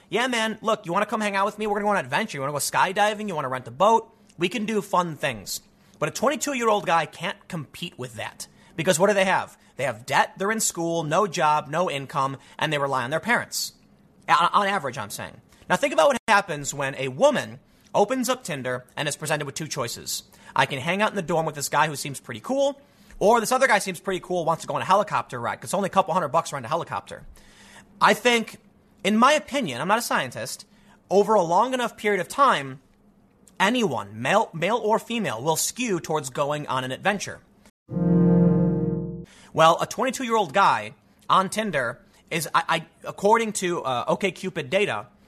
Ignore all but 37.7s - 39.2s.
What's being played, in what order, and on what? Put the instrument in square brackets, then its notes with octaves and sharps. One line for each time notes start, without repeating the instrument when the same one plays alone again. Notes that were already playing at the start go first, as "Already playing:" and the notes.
[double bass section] C2 D#3 F3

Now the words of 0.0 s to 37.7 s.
Yeah, man, look, you want to come hang out with me? We're to go on an adventure. You want to go skydiving? You want to rent a boat? We can do fun things. But a 22 year old guy can't compete with that. Because what do they have? They have debt, they're in school, no job, no income, and they rely on their parents. On average, I'm saying. Now think about what happens when a woman opens up Tinder and is presented with two choices. I can hang out in the dorm with this guy who seems pretty cool, or this other guy seems pretty cool, wants to go on a helicopter ride, because it's only a couple hundred bucks to rent a helicopter. I think, in my opinion, I'm not a scientist, over a long enough period of time, anyone, male, male or female, will skew towards going on an adventure.